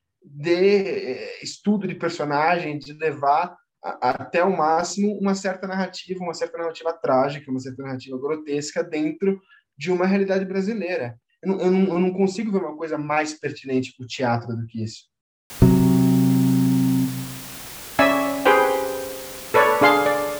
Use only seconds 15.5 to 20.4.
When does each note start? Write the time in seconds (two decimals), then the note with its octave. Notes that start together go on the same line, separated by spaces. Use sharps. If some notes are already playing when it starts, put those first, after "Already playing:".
15.62 C3 F#3
17.99 C#4 D5 E5 G#5 E6
18.46 G4 G#4 B4 C5 G5
19.54 A4 B4 C#5 D5
19.81 D4 G#4 F5 C6
20.06 D5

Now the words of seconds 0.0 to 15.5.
de eh, estudo de personagem, de levar até o máximo uma certa narrativa, uma certa narrativa trágica, uma certa narrativa grotesca dentro de uma realidade brasileira. Eu não, eu não, eu não consigo ver uma coisa mais pertinente para o teatro do que isso.